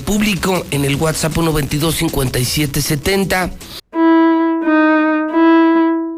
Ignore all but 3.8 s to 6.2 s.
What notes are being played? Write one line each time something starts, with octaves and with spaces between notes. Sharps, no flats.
E4
D#4
E4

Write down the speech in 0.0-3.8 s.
público en el WhatsApp 122 5770